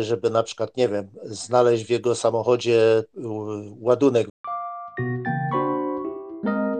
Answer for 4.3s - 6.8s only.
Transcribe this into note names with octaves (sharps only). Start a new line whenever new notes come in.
F5 D6
B2 F#4 A#6
C#3 E3 A#3 G5 A6
D4 F#4 C5 B5 C#6
E4 G4
G#3 A#3 C4 A#4 D#5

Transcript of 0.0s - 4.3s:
żeby na przykład, nie wiem, znaleźć w jego samochodzie ładunek